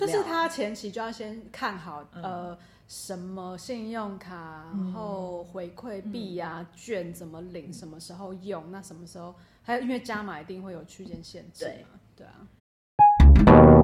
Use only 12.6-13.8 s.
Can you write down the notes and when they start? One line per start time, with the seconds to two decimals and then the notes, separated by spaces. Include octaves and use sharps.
12.99 G#5
13.20 C#2
13.35 G#3 D#4
13.47 D#2 B2 F#3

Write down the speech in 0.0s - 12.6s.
就是他前期就要先看好，嗯、呃，什么信用卡，然后回馈币啊、嗯、券怎么领，什么时候用，那什么时候还有，因为加码一定会有区间限制嘛，对，对啊。